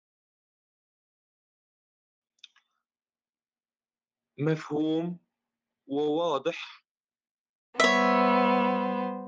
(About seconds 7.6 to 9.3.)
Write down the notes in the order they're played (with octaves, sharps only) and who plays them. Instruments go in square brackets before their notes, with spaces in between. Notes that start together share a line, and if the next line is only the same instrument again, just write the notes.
[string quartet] G3 B3 C5 [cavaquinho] C#5 E5